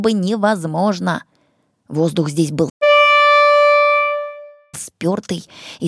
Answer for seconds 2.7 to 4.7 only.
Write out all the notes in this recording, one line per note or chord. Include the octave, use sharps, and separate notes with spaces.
D5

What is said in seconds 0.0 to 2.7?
бы невозможно. Воздух здесь был